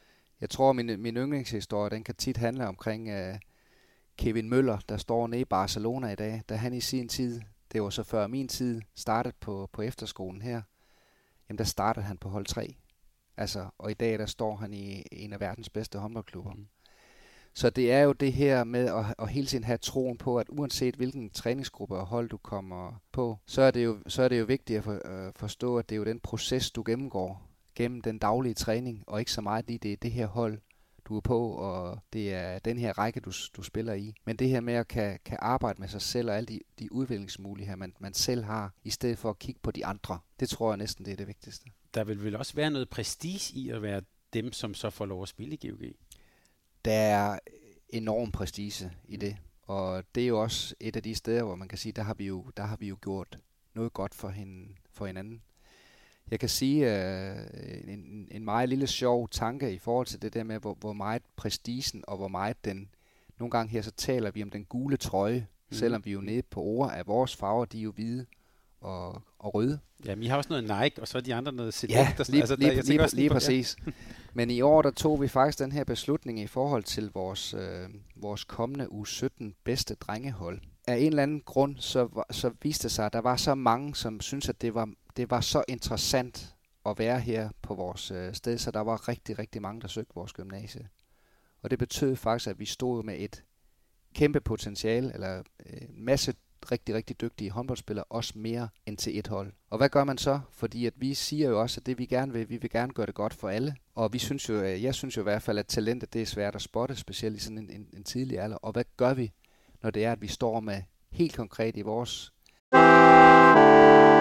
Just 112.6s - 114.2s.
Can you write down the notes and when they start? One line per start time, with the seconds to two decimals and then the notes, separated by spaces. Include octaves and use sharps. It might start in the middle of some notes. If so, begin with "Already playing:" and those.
112.73 E3 C4 G4 C5
113.53 D3 A3 E4 G4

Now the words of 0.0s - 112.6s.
Jeg tror, min, min yndlingshistorie, den kan tit handle omkring øh, Kevin Møller, der står nede i Barcelona i dag, da han i sin tid, det var så før min tid, startede på, på efterskolen her, jamen der startede han på hold 3. Altså, og i dag der står han i en af verdens bedste håndboldklubber. Mm. Så det er jo det her med at, at hele tiden have troen på, at uanset hvilken træningsgruppe og hold du kommer på, så er det jo, så er det jo vigtigt at for, uh, forstå, at det er jo den proces, du gennemgår gennem den daglige træning, og ikke så meget lige det er det her hold, du er på, og det er den her række, du, du spiller i. Men det her med at kan, kan arbejde med sig selv og alle de, de udviklingsmuligheder, man, man selv har, i stedet for at kigge på de andre, det tror jeg næsten, det er det vigtigste. Der vil vel også være noget prestige i at være dem, som så får lov at spille i GOG? Der er enorm prestige i det, og det er jo også et af de steder, hvor man kan sige, der har vi jo, der har vi jo gjort noget godt for, hende, for hinanden. Jeg kan sige uh, en, en meget lille sjov tanke i forhold til det der med, hvor, hvor meget prestigen og hvor meget den... Nogle gange her så taler vi om den gule trøje, mm. selvom vi jo nede på ord af vores farver, de er jo hvide og, og røde. Ja, vi har også noget Nike, og så er de andre noget Select. Ja, lige, altså, der, lige, lige, lige, lige præcis. Ja. Men i år, der tog vi faktisk den her beslutning i forhold til vores, øh, vores kommende u 17 bedste drengehold. Af en eller anden grund, så, så viste det sig, at der var så mange, som syntes, at det var det var så interessant at være her på vores øh, sted, så der var rigtig, rigtig mange, der søgte vores gymnasie. Og det betød faktisk, at vi stod med et kæmpe potentiale, eller øh, en masse rigtig, rigtig dygtige håndboldspillere, også mere end til et hold. Og hvad gør man så? Fordi at vi siger jo også, at det vi gerne vil, vi vil gerne gøre det godt for alle. Og vi synes jo, øh, jeg synes jo i hvert fald, at talentet det er svært at spotte, specielt i sådan en, en, en tidlig alder. Og hvad gør vi, når det er, at vi står med helt konkret i vores